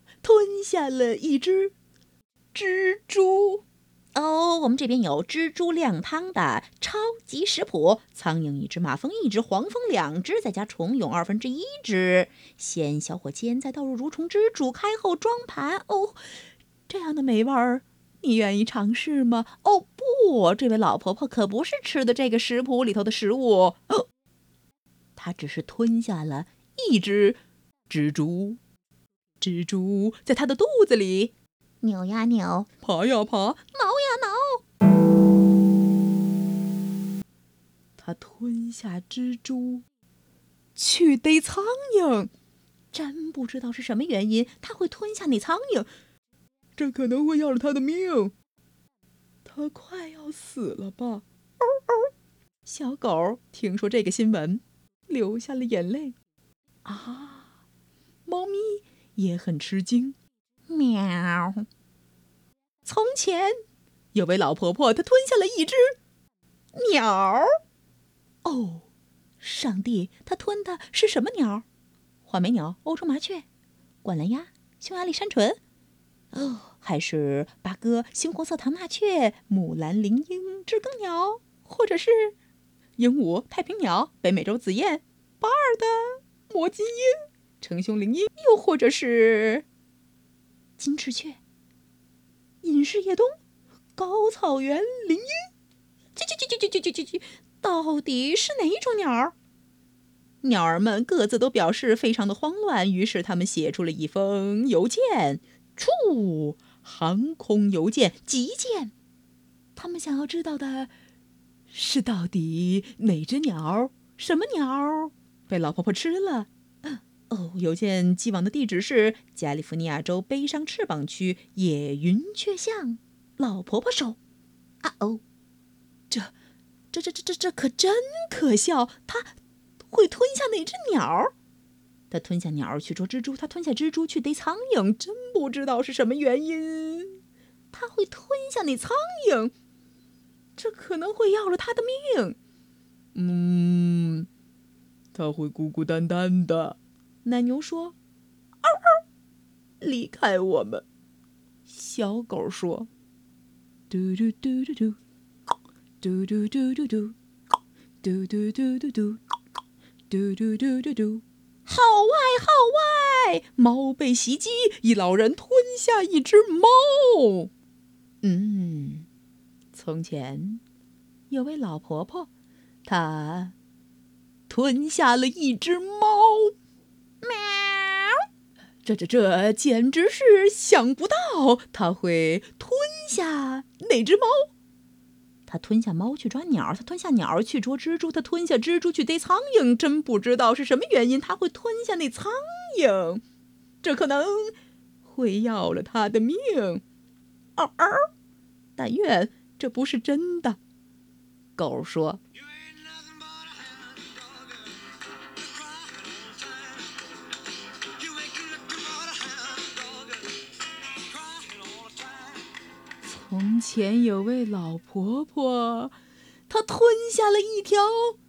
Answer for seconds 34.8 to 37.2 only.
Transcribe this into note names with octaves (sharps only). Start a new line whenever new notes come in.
E3 G3 A3